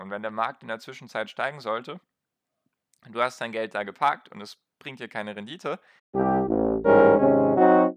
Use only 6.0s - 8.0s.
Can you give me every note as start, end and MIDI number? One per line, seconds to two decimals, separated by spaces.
6.15 6.43 36
6.15 6.43 55
6.15 6.43 67
6.49 6.78 33
6.85 7.18 33
6.85 7.18 44
6.85 7.18 55
6.85 7.18 61
6.85 7.18 70
7.19 7.57 32
7.19 7.57 48
7.19 7.57 56
7.19 7.57 61
7.57 7.86 54
7.57 7.86 60
7.57 7.86 63
7.57 7.86 66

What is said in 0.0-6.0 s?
Und wenn der Markt in der Zwischenzeit steigen sollte, du hast dein Geld da geparkt und es bringt dir keine Rendite,